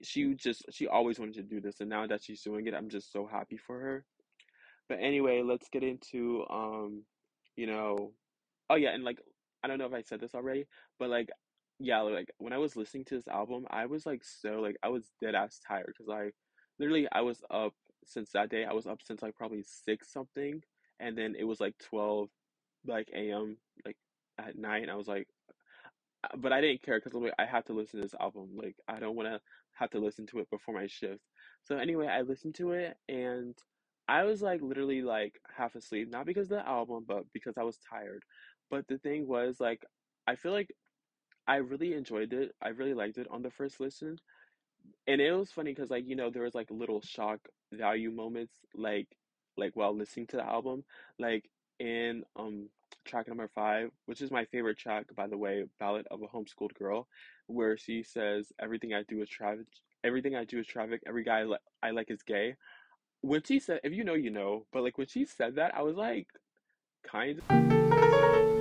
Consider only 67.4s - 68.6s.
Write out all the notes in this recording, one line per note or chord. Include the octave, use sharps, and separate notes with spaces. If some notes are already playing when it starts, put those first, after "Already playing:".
C#3 E3 A#3 G4
A4
A#4
A4
A#4
C#5
A#4
A4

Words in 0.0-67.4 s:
she just she always wanted to do this and now that she's doing it, I'm just so happy for her. But anyway, let's get into um, you know, oh yeah, and like I don't know if I said this already, but like yeah, like when I was listening to this album, I was like so like I was dead ass tired because I literally I was up since that day. I was up since like probably six something, and then it was like 12 like a.m. like at night. I was like, but I didn't care because like, I have to listen to this album. Like I don't want to have to listen to it before my shift. So anyway, I listened to it and I was like literally like half asleep, not because of the album, but because I was tired. But the thing was like I feel like I really enjoyed it. I really liked it on the first listen. And it was funny because like you know there was like little shock value moments like like while listening to the album like in um track number five which is my favorite track by the way Ballad of a Homeschooled Girl where she says everything I do is traffic everything I do is traffic every guy I, li- I like is gay when she said if you know you know but like when she said that I was like kind